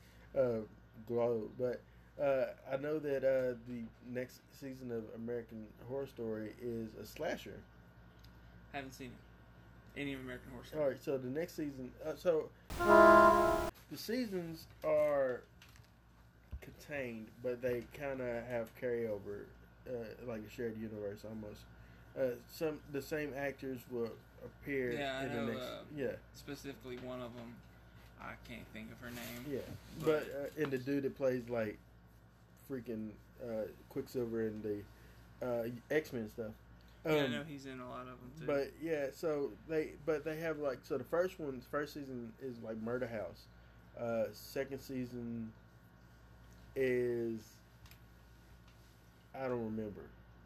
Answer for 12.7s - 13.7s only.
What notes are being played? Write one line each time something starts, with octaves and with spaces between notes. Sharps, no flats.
G#3 E4 F4